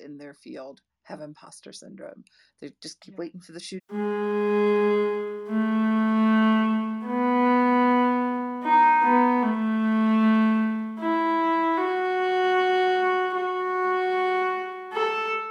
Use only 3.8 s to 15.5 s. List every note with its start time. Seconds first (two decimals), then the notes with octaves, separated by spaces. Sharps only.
3.92 G#3
5.49 A3
7.06 B3
8.63 D#4
9.03 B3
9.42 A3
11.00 E4
11.78 F#4
13.35 F#4
14.93 A4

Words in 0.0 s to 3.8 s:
in their field have imposter syndrome. They just keep yeah. waiting for the shoe